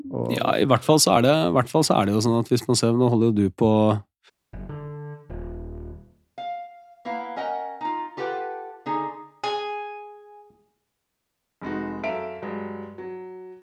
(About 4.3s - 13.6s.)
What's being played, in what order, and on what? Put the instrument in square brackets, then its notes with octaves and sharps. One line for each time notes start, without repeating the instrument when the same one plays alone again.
[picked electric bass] F#1
D3
D#1
[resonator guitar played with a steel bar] F5
A#3 B3 E4 F5
C#4 A#4 D#5 F#5 G5
D#4 F4
F4 G4 A4 B4 F#5 G5
D3 D#4 G#4
[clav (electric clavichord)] G#4 [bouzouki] G#5
[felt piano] F1 G#3 D#4 F#4
F#2 A4 E5 F5 D7
G2 F#3 G#3
F#3